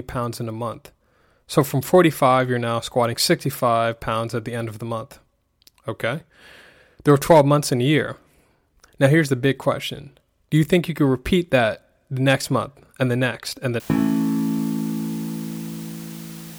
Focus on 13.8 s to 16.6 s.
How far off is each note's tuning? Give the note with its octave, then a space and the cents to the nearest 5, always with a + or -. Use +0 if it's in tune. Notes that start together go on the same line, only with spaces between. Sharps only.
E3 +0 A3 +0 C#4 -15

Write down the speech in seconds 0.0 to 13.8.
pounds in a month. So from 45, you're now squatting 65 pounds at the end of the month. Okay? There are 12 months in a year. Now here's the big question Do you think you could repeat that the next month and the next and the